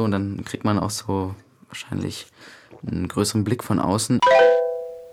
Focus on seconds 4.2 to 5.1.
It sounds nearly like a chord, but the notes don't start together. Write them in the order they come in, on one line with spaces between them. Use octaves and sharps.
B5 C5 E5 G5 B4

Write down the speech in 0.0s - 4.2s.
Und dann kriegt man auch so wahrscheinlich einen größeren Blick von außen.